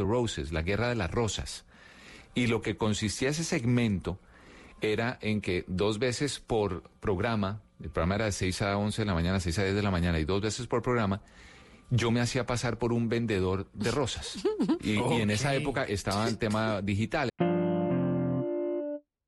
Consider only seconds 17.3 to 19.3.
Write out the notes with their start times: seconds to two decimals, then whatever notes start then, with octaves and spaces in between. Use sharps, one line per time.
17.40 G2 F3 D4 F4
17.90 F2 C3 F3